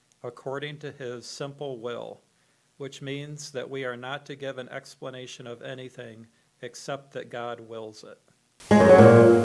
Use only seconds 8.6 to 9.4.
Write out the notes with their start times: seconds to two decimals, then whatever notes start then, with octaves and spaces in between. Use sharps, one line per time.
8.71 G#3
8.80 F#2
8.89 F#3
8.98 A#2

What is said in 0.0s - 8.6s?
according to his simple will, which means that we are not to give an explanation of anything except that God wills it.